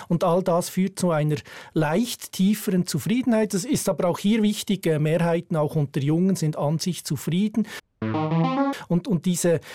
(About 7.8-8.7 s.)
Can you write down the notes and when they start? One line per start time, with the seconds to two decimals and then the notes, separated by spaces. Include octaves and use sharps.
8.02 A2
8.14 D#3
8.31 E3
8.44 C4
8.57 C#4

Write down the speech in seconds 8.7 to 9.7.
Und, und diese